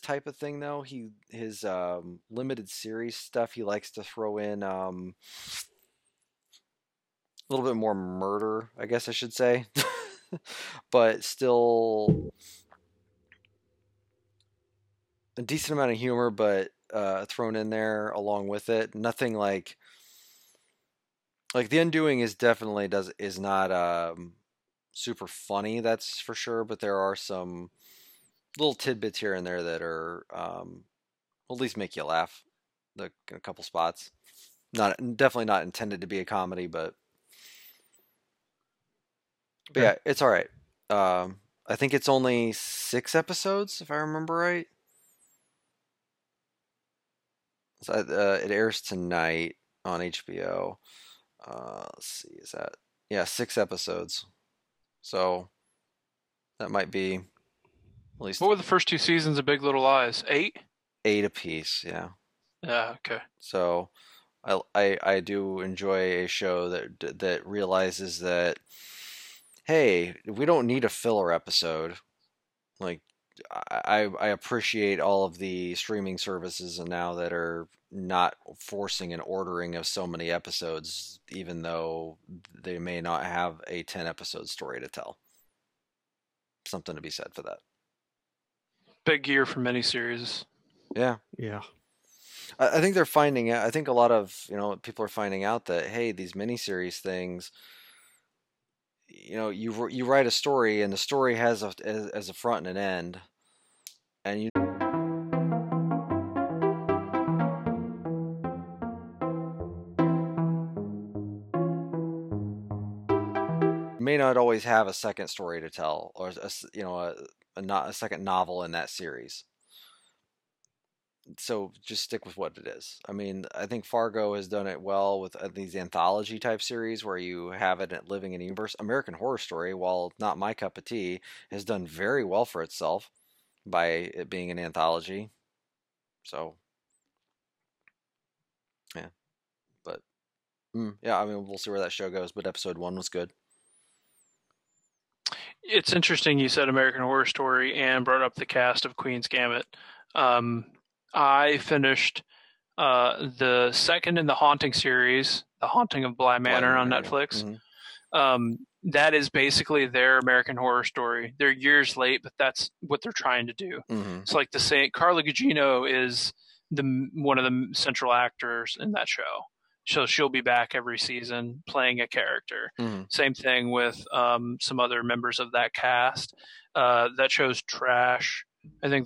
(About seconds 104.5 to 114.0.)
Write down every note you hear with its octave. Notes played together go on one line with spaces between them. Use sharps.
G2 A#3 C#4
C4 E4
E3
E3 C4
A#3
E3 C4
A#3 C#4
G2 C4 E4
C#4 F4
E3
E4 G4
G2 E4 G4
C4 E4
E3
A#3 C#4
F2 A#3
E3
F2 C4
F2 A#3
E3 C4
F2
E3 C4 E4
E3
G#2
G#2
E3 C#4 F4
E3
G#2
G#2
G#2 E4 G4
E4 G4
E3
E4 G4